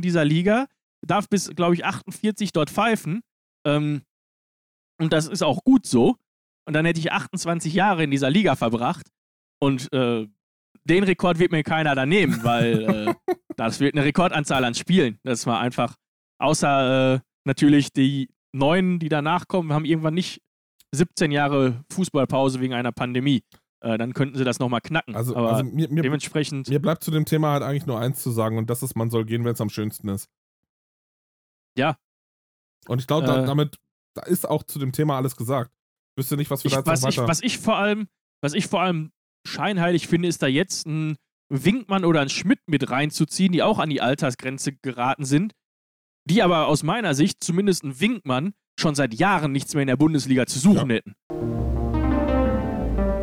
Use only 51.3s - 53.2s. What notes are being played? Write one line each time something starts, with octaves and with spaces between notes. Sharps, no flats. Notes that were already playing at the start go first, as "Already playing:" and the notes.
Already playing: D#3 F4
A#2
C2
A#2
C2 D#4
C4
A#2 D4
C2 C4
G2 A3
D3
A1
A1 G3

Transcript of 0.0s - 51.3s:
dieser Liga, darf bis, glaube ich, 48 dort pfeifen. Ähm, und das ist auch gut so. Und dann hätte ich 28 Jahre in dieser Liga verbracht. Und äh, den Rekord wird mir keiner da nehmen, weil äh, das wird eine Rekordanzahl an Spielen. Das war einfach, außer äh, natürlich die Neuen, die danach kommen, haben irgendwann nicht 17 Jahre Fußballpause wegen einer Pandemie. Äh, dann könnten sie das nochmal knacken. Also, Aber also mir, mir, dementsprechend, mir bleibt zu dem Thema halt eigentlich nur eins zu sagen und das ist, man soll gehen, wenn es am schönsten ist. Ja. Und ich glaube, Äh. da, damit da ist auch zu dem Thema alles gesagt. Wüsste nicht, was wir ich, da jetzt was, noch ich, was ich vor allem, was ich vor allem scheinheilig finde, ist da jetzt ein Winkmann oder ein Schmidt mit reinzuziehen, die auch an die Altersgrenze geraten sind, die aber aus meiner Sicht zumindest ein Winkmann schon seit Jahren nichts mehr in der Bundesliga zu suchen Ja. hätten.